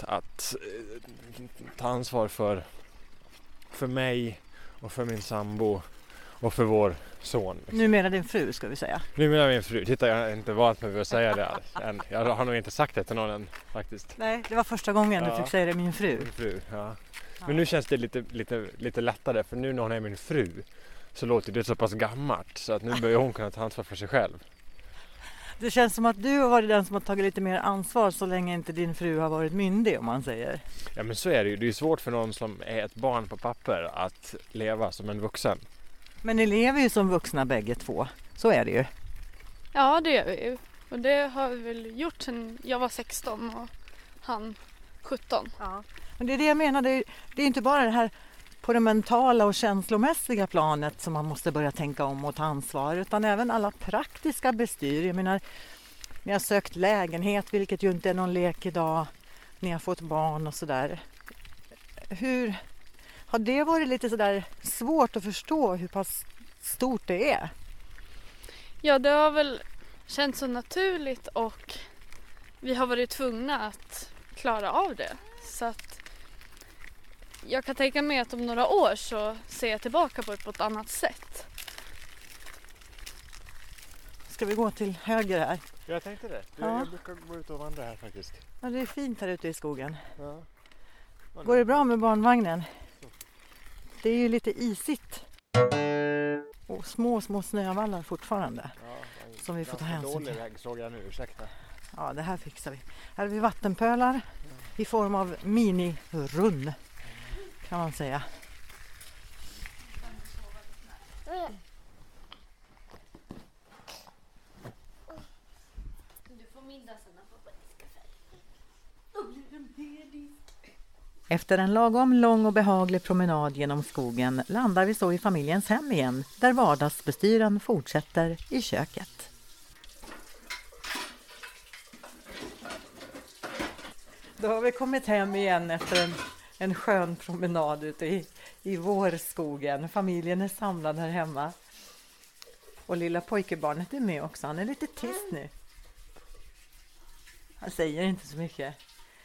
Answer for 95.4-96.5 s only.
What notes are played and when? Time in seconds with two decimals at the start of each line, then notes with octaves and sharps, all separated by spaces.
95.55 B2
95.72 D3